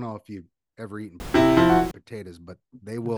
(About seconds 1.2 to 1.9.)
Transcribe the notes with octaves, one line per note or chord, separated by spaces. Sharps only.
C3 E4
F3 E4
F#4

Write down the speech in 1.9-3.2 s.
potatoes, but they will.